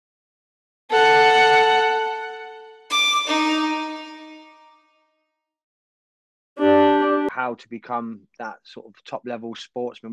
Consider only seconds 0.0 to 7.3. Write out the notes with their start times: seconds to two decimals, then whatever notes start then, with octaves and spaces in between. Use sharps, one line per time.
0.91 A4 F#5
2.90 D6
3.27 D#4
6.59 D4 G4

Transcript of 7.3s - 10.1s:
how to become that sort of top level sportsman,